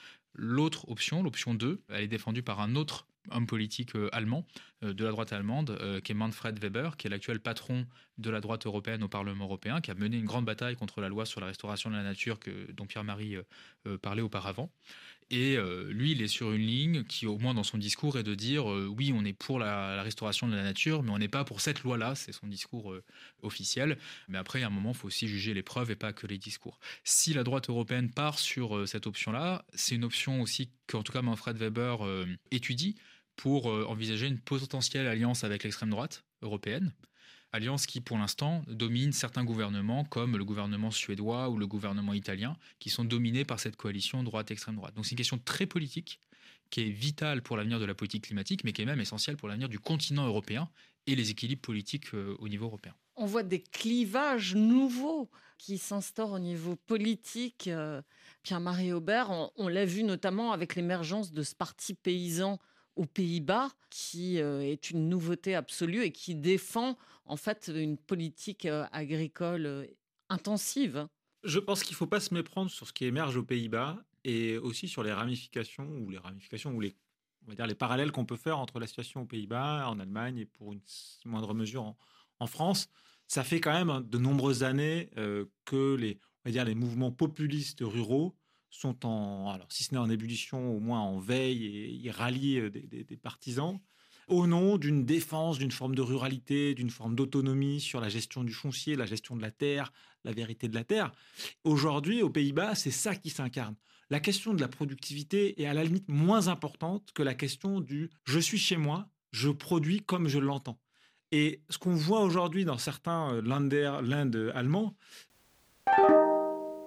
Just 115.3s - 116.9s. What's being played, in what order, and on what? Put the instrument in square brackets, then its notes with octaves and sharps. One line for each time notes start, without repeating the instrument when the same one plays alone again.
[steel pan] G5
A5
G4
D#5
D#4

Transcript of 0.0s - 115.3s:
L'autre option, l'option 2, elle est défendue par un autre homme politique euh, allemand, euh, de la droite allemande, euh, qui est Manfred Weber, qui est l'actuel patron de la droite européenne au Parlement européen, qui a mené une grande bataille contre la loi sur la restauration de la nature que, dont Pierre-Marie parlait auparavant. Et lui, il est sur une ligne qui, au moins dans son discours, est de dire oui, on est pour la, restauration de la nature, mais on n'est pas pour cette loi-là. C'est son discours officiel. Mais après, a un moment, il faut aussi juger les preuves et pas que les discours. Si la droite européenne part sur cette option-là, c'est une option aussi qu'en tout cas Manfred Weber étudie pour euh, envisager une potentielle alliance avec l'extrême droite européenne. Alliance qui, pour l'instant, domine certains gouvernements, comme le gouvernement suédois ou le gouvernement italien, qui sont dominés par cette coalition droite-extrême droite. Donc c'est une question très politique, qui est vitale pour l'avenir de la politique climatique, mais qui est même essentielle pour l'avenir du continent européen et les équilibres politiques euh, au niveau européen. On voit des clivages nouveaux qui s'instaurent au niveau politique. Euh, Pierre-Marie Aubert, on l'a vu notamment avec l'émergence de ce parti paysan aux Pays-Bas, qui euh, est une nouveauté absolue et qui défend en fait une politique euh, agricole euh, intensive. Je pense qu'il ne faut pas se méprendre sur ce qui émerge aux Pays-Bas et aussi sur les ramifications ou les ramifications ou les on va dire les parallèles qu'on peut faire entre la situation aux Pays-Bas, en Allemagne et pour une moindre mesure en, France. Ça fait quand même de nombreuses années que les, on va dire, les mouvements populistes ruraux sont en, alors si ce n'est en ébullition, au moins en veille et ils rallient euh, des, partisans. au nom d'une défense d'une forme de ruralité, d'une forme d'autonomie sur la gestion du foncier, la gestion de la terre, la vérité de la terre. Aujourd'hui, aux Pays-Bas, c'est ça qui s'incarne. La question de la productivité est à la limite moins importante que la question du je suis chez moi, je produis comme je l'entends. Et ce qu'on voit aujourd'hui dans certains euh, l'Inde allemand,